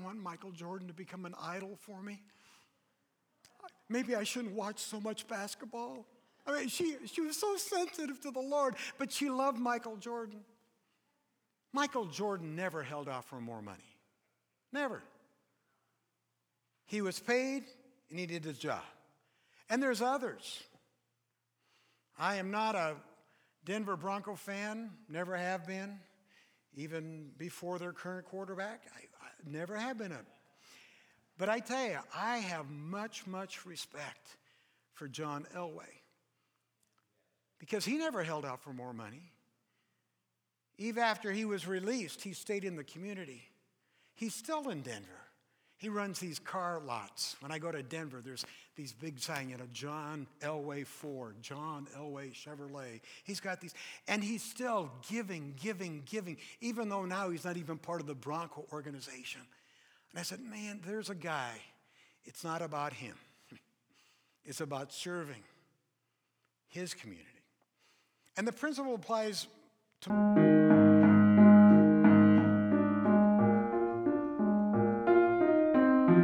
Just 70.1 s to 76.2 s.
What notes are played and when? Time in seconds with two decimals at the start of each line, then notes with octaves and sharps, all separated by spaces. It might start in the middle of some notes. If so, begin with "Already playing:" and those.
Already playing: G#3
70.36 D#3
70.70 G#2
71.03 G#2
71.37 G#3
71.71 D#3
72.04 G#2
72.38 G#2
72.72 D4
73.05 G#3
73.39 A#2
73.72 F4
74.06 D4
74.39 G#3
74.73 A#2
75.07 F4
75.41 D#4
75.74 C4
76.08 F3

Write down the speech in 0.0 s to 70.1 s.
want Michael Jordan to become an idol for me. Maybe I shouldn't watch so much basketball. I mean, she, she was so sensitive to the Lord, but she loved Michael Jordan. Michael Jordan never held out for more money. Never. He was paid and he did his job. And there's others. I am not a Denver Bronco fan, never have been even before their current quarterback. I, I never have been a. But I tell you, I have much, much respect for John Elway because he never held out for more money. Even after he was released, he stayed in the community. He's still in Denver. He runs these car lots. When I go to Denver, there's these big signs, you know, John Elway Ford, John Elway Chevrolet. He's got these, and he's still giving, giving, giving, even though now he's not even part of the Bronco organization. And I said, man, there's a guy. It's not about him, it's about serving his community. And the principle applies to